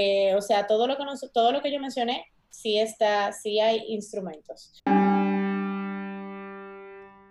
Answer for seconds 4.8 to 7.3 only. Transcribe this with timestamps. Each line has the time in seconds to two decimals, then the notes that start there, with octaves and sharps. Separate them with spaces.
4.87 G3 D4